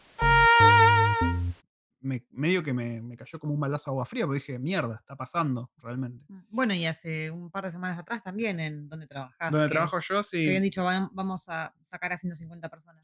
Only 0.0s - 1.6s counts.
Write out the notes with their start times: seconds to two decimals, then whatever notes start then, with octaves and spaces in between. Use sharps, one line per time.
0.22 F#1 A#4
0.60 G#2
1.21 F2